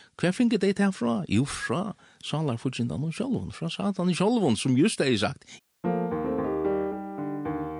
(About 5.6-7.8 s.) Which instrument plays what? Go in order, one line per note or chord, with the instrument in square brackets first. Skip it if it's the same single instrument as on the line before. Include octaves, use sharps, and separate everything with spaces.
[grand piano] F3 A3 [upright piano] A#3
[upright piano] D#2
[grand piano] A3 C4
[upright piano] D#2
[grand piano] D#4 G4
[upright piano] G3
G3
D3
D#2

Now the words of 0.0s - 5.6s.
hva finner de det fra? Jo, fra salar fudgjindan og sjálvun, fra satan i sjálvun, som just det er sagt,